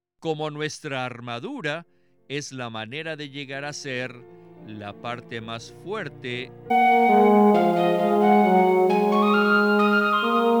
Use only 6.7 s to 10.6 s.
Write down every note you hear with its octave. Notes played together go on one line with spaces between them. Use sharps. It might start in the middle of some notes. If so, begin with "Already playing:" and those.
Already playing: A#3 F#5
G#3
F3 F5
D#5
G#3 F5
F#5
F#3
G#3 G#5
C#6
D#6
F6
D#6
F6
D#6
C6
A#3 D#6